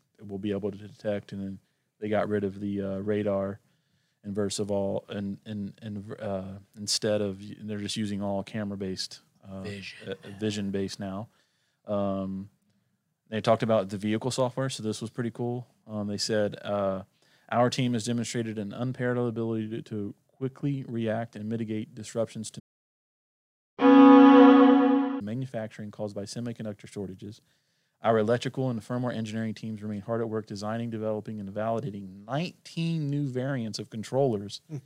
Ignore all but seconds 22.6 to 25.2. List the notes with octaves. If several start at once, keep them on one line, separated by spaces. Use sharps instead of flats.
B3 C#4